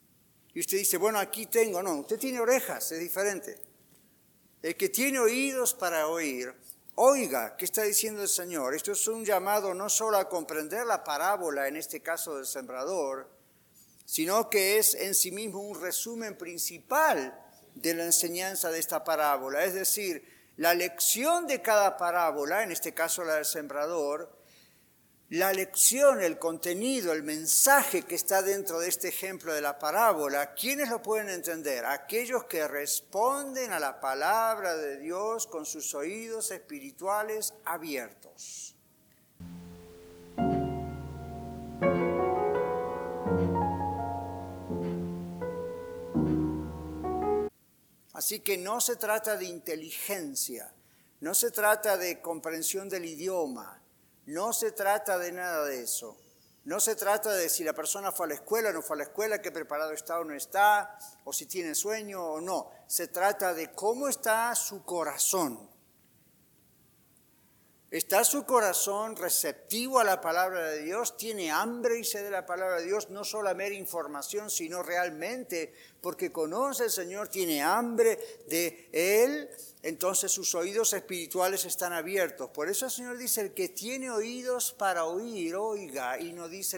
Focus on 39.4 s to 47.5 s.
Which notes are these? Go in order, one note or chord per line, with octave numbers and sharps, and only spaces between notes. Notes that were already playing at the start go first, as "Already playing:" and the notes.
Already playing: F2
D#2 C#3 F#3 F5
F2 F3 C#5
B4
F#4
G#4
B4
F#2 F3 A#4
A#4
A#5
G#5
G#5
F5
F2 F3
B4
D#2 D#3 F#3
F#4
G#4